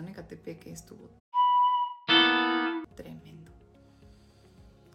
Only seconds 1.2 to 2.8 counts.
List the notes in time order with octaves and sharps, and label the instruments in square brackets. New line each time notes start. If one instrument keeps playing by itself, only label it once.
[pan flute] B5
[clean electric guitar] A#3 B3 A4 [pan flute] E4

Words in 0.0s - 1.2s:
en Ecatepec? Estuvo